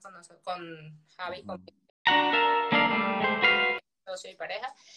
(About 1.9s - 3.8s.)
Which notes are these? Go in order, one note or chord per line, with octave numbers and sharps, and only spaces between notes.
D4 F#4 F#5 A#5
A#4 E5 F5 A5
A#3 D4 D#4 A4 D5 F5
G3 A3
G#3 A3 C5
F#4 B4 F5